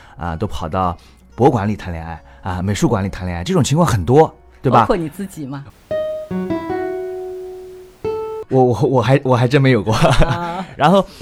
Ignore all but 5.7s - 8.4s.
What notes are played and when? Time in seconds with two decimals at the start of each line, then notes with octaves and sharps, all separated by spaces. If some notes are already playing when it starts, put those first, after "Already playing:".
5.91 D#5
6.31 F#3
6.50 E4
6.70 F#4
8.05 A4